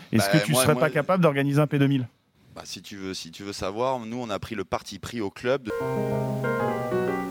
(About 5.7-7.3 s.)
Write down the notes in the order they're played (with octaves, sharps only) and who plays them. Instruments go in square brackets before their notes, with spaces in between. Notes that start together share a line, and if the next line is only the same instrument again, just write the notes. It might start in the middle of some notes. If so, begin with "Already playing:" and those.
Already playing: [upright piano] A#4 C5
[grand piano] C3
G#3
C3
G#3
[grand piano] A#3 [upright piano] A#4 C5
[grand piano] B2 [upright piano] G#4
[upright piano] G4
[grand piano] B2
[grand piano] F#3 [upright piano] F#4
[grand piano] C#4 [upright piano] G4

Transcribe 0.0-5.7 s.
Est-ce bah, que tu moi- serais moi- pas capable d'organiser un P2000 Bah, si, tu veux, savoir, nous on a pris le parti pris au club de